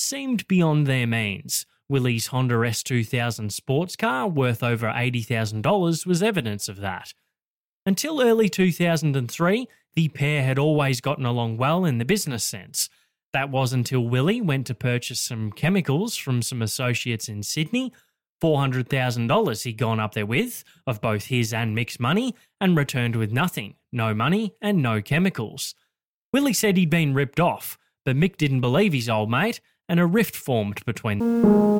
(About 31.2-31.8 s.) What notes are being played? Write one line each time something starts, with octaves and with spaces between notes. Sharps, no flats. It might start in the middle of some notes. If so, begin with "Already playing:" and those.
Already playing: A#3
G#3